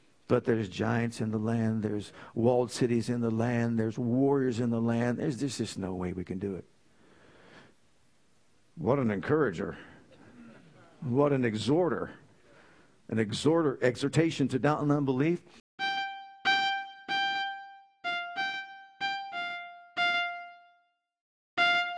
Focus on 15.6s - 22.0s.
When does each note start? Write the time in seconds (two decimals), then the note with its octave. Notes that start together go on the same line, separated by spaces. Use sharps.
15.80 G5
16.45 G5
17.09 G5
18.05 F5
18.36 G5
19.01 G5
19.33 F5
19.97 F5
21.58 F5